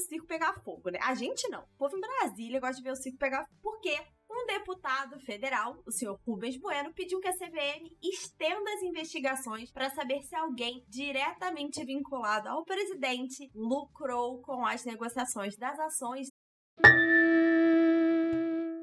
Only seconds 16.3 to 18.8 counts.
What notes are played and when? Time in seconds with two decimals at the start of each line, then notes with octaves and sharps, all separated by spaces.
16.84 E4 A6 A#6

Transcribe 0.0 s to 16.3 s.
circo pegar fogo, né? A gente não. O povo em Brasília gosta de ver o circo pegar fogo. Por quê? Um deputado federal, o senhor Rubens Bueno, pediu que a CVM estenda as investigações para saber se alguém diretamente vinculado ao presidente lucrou com as negociações das ações